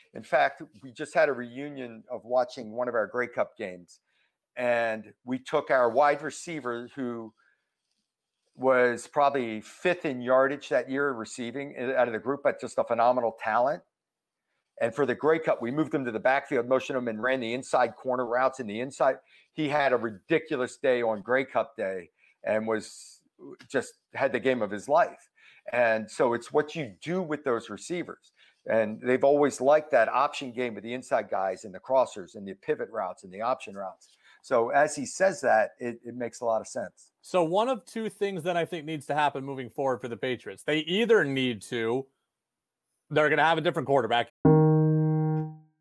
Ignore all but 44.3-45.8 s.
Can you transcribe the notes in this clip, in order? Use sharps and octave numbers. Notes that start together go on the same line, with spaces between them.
D#3